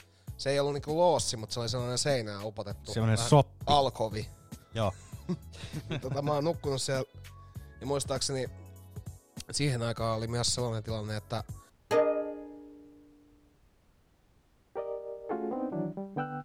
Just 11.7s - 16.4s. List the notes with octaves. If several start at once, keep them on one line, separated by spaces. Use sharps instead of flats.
D4 G#4 A#4 D#5 A5
G4 A#4 D5 D#5
A3 C#4 F4 F#4 G#4 A4
B3 C4 D4 D#4
D#3 E3 F#3 D4 E4
G3
D3 B3 G5 E6 F#6